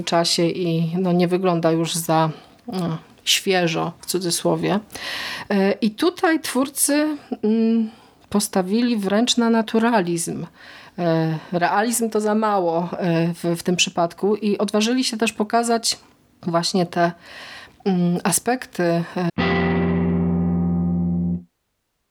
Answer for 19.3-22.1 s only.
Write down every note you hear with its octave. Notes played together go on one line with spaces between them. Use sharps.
F2 B3 G4 E5 F5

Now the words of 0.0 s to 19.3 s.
czasie i no, nie wygląda już za no, świeżo w cudzysłowie. E, I tutaj twórcy mm, postawili wręcz na naturalizm. E, realizm to za mało e, w, w tym przypadku i odważyli się też pokazać właśnie te mm, aspekty